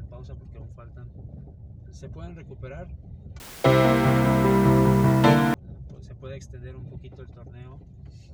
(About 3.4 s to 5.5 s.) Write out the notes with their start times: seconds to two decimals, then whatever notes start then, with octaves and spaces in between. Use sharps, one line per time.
3.64 C2 C3 C4
3.85 A#3
4.05 C2
4.25 C2
4.44 G3
4.65 C2
4.85 C2
5.04 C2
5.24 D3 A#3 D4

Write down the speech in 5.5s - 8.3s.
se puede extender un poquito el torneo.